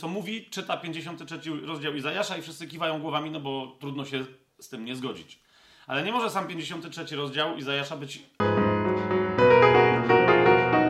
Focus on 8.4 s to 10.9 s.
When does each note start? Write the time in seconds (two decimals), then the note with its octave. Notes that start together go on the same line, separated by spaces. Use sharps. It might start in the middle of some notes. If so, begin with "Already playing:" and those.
Already playing: G#2 F3 G#4 B4
8.57 G#2
8.85 F#3
9.11 F#3
9.38 B2 B4
9.50 A#4
9.62 B2 G#4
9.74 F#4 A#4
9.92 A#2
10.09 F#4 A#4
10.19 F3
10.28 F4 G#4
10.46 B2 F#4 A#4
10.72 F#3 D#4 F#4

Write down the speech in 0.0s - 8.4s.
co mówi, czyta 53 rozdział Izajasza i wszyscy kiwają głowami, no bo trudno się z tym nie zgodzić. Ale nie może sam 53 rozdział Izajasza być